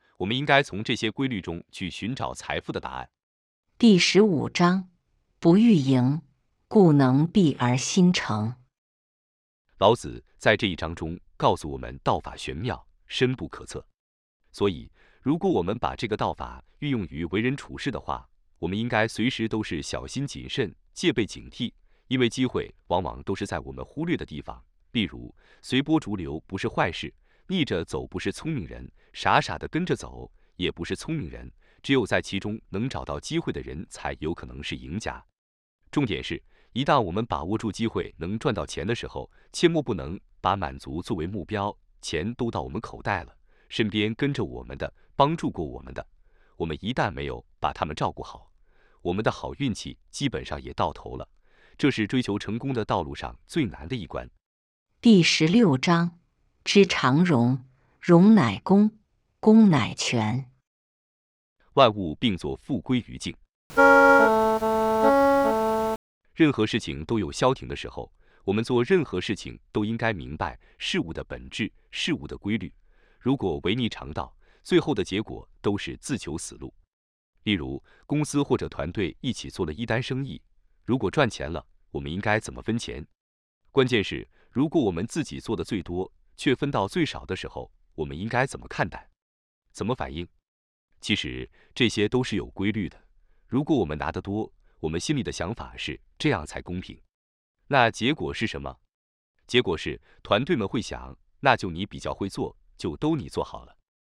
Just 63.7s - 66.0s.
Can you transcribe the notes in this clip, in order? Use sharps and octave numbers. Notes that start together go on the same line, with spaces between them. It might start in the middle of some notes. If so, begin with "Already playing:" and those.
C#4 A#4
A3
A3
C#4
A3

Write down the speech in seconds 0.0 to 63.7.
我们应该从这些规律中去寻找财富的答案。第十五章：不欲盈，故能避而心诚。老子在这一章中告诉我们，道法玄妙，深不可测。所以。如果我们把这个道法运用于为人处事的话，我们应该随时都是小心谨慎、戒备警惕，因为机会往往都是在我们忽略的地方。例如，随波逐流不是坏事，逆着走不是聪明人，傻傻的跟着走也不是聪明人。只有在其中能找到机会的人，才有可能是赢家。重点是，一旦我们把握住机会能赚到钱的时候，切莫不能把满足作为目标，钱都到我们口袋了，身边跟着我们的、帮助过我们的，我们一旦没有把他们照顾好，我们的好运气基本上也到头了。这是追求成功的道路上最难的一关。第十六章：知常容，容乃公，公乃全。万物并作，复归于静。